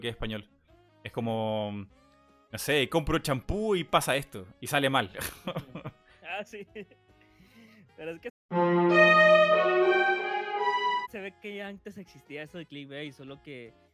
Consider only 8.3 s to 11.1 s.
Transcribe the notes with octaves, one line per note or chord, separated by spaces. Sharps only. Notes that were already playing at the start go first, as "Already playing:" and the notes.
F3
D#5
F#4
G5
G#4
B5